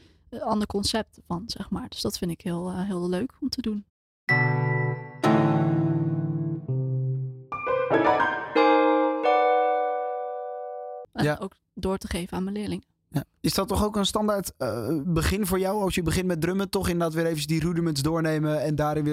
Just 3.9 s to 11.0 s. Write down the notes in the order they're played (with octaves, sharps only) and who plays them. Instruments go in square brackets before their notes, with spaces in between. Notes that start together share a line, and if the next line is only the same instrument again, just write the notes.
[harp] B2 D3 [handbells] B6
[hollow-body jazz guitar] A2 D3 E3 D#4
[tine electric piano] C3
[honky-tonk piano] D6
B4 C5
C#3 D#4 E4 A4 G#6
D5 D#5 F#5 A#5 B5
A#5 C6 G6
[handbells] D#4 A#4 C5 G#5 C6 D6
B4 C#5 D5 F#5 D6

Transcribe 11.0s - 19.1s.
En Ja. ook door te geven aan mijn leerlingen. Ja. Is dat toch ook een standaard eh, begin voor jou? Als je begint met drummen, toch inderdaad weer even die rudiments doornemen en daarin weer